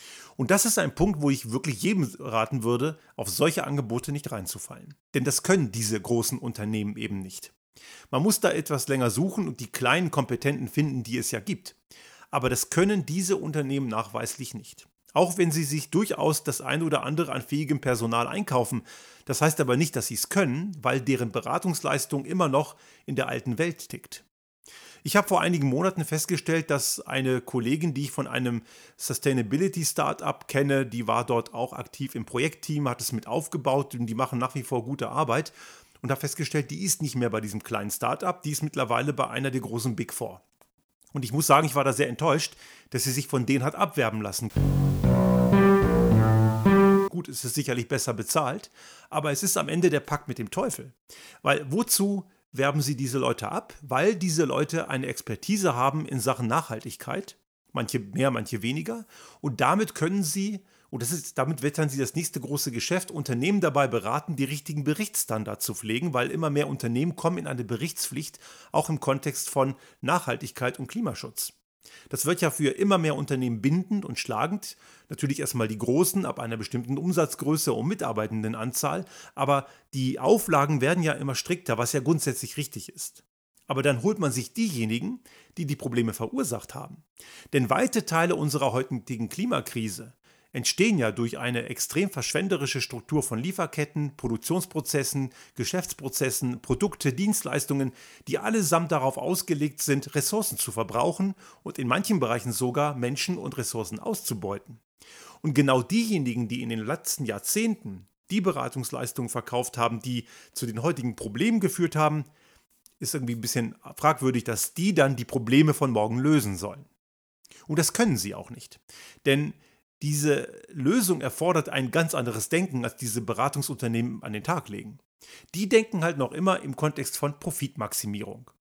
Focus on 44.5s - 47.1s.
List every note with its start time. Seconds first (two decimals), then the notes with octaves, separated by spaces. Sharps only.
44.56 F#1
45.04 B1
45.52 G3
45.82 A#1
46.11 A2
46.66 G3